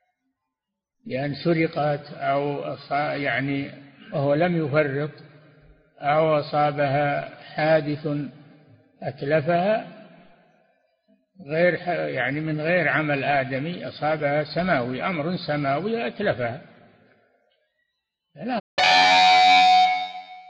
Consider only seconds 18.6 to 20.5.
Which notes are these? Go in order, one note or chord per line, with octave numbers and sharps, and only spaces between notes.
F#5 G#5